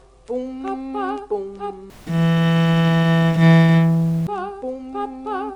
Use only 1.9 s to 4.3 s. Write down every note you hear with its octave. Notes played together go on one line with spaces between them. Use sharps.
E3
E3